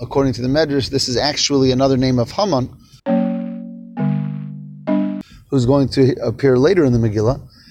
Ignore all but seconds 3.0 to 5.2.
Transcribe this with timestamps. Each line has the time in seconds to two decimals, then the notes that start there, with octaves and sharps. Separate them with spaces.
3.06 F#3 A#3 C#4 C#5
3.97 D3 G3 B3
4.87 G3 B3 D4 D#5